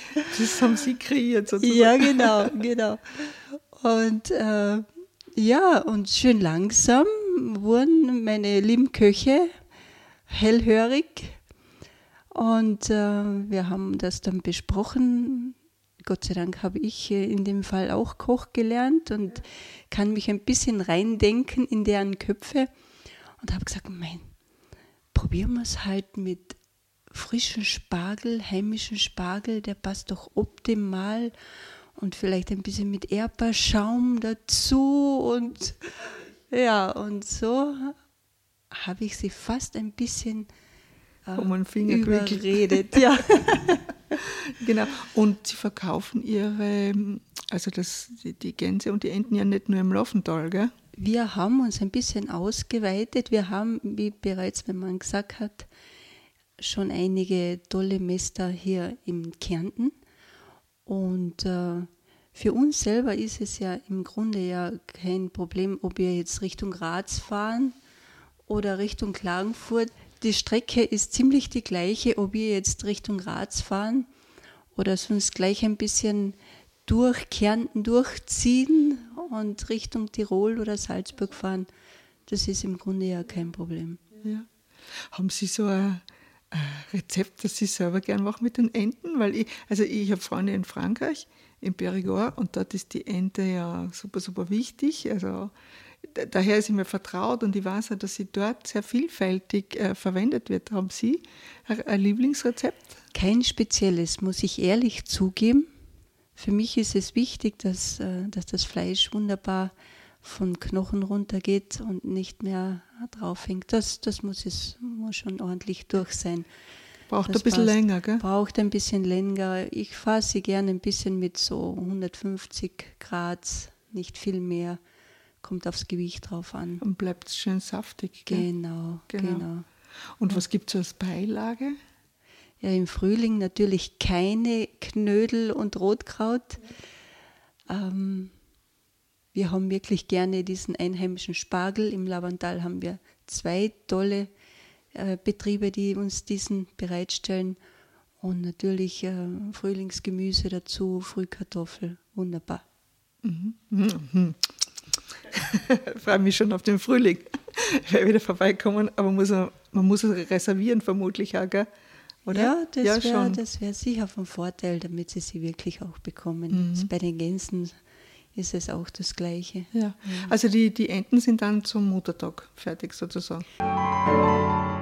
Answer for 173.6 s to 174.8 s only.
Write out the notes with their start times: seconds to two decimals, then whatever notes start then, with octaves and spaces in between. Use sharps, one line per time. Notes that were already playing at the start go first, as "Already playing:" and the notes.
Already playing: F#2 D3 A3 G5
173.77 B5
173.84 C6
173.92 B5
174.06 F#2 D3 A3 D4 C6
174.23 A5
174.28 B5
174.49 A5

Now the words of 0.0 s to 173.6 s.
das haben Sie kreiert sozusagen. Ja, genau, genau. Und äh, ja, und schön langsam wurden meine lieben Köche hellhörig. Und äh, wir haben das dann besprochen. Gott sei Dank habe ich in dem Fall auch Koch gelernt und kann mich ein bisschen reindenken in deren Köpfe. Und habe gesagt, mein, probieren wir es halt mit frischen Spargel, heimischen Spargel, der passt doch optimal. Und vielleicht ein bisschen mit Erdbeerschaum dazu. Und ja, und so habe ich sie fast ein bisschen äh, Um Finger überredet. Ja. Genau. Und Sie verkaufen Ihre, also das, die, die Gänse und die Enten ja nicht nur im Laufental, gell? Wir haben uns ein bisschen ausgeweitet. Wir haben, wie bereits mein Mann gesagt hat, schon einige tolle Mester hier im Kärnten. Und äh, für uns selber ist es ja im Grunde ja kein Problem, ob wir jetzt Richtung Graz fahren oder Richtung Klagenfurt. Die Strecke ist ziemlich die gleiche, ob wir jetzt Richtung Graz fahren oder sonst gleich ein bisschen durch Kärnten durchziehen und Richtung Tirol oder Salzburg fahren. Das ist im Grunde ja kein Problem. Ja. Haben Sie so ein, ein Rezept, das Sie selber gern machen mit den Enten? Weil ich, also ich habe Freunde in Frankreich, in Périgord, und dort ist die Ente ja super, super wichtig. Also da- daher ist sie mir vertraut und ich weiß auch, dass sie dort sehr vielfältig äh, verwendet wird. Haben Sie ein, ein Lieblingsrezept? Kein spezielles, muss ich ehrlich zugeben. Für mich ist es wichtig, dass, äh, dass das Fleisch wunderbar von Knochen runtergeht und nicht mehr drauf hängt. Das, das muss, es, muss schon ordentlich durch sein. Braucht Das ein bisschen passt. länger, gell? Braucht ein bisschen länger. Ich fahre sie gerne ein bisschen mit so 150 Grad, nicht viel mehr. Kommt aufs Gewicht drauf an. Dann bleibt es schön saftig. Gell? Genau, Genau. genau. Und was gibt es als Beilage? Ja, im Frühling natürlich keine Knödel und Rotkraut. Ähm, wir haben wirklich gerne diesen einheimischen Spargel. Im Lavantal haben wir zwei tolle äh, Betriebe, die uns diesen bereitstellen. Und natürlich äh, Frühlingsgemüse dazu, Frühkartoffel, wunderbar. Ich freue mich schon auf den Frühling. Ich werde wieder vorbeikommen, aber muss, man muss es reservieren vermutlich auch, gell? Oder? Ja, das ja, wäre das wär sicher von Vorteil, damit sie sie wirklich auch bekommen. Mhm. Bei den Gänsen ist es auch das Gleiche. Ja. Also die, die Enten sind dann zum Muttertag fertig sozusagen.